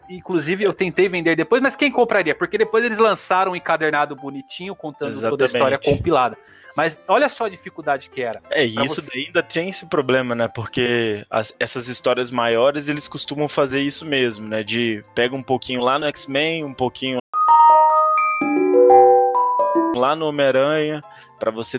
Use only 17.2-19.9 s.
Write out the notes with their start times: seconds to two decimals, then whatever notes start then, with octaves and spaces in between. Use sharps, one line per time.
17.34 D#6
17.48 A#5
17.70 D#5
17.90 D#6
18.18 D7
18.41 D4
18.56 F#4
18.74 B4
18.90 G5
19.35 B5
19.59 D5
19.75 E4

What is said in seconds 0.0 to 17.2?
inclusive, eu tentei vender depois, mas quem compraria? Porque depois eles lançaram um encadernado bonitinho, contando Exatamente. toda a história compilada. Mas olha só a dificuldade que era. É, e isso você... ainda tem esse problema, né? Porque as, essas histórias maiores, eles costumam fazer isso mesmo, né? De pega um pouquinho lá no X-Men, um pouquinho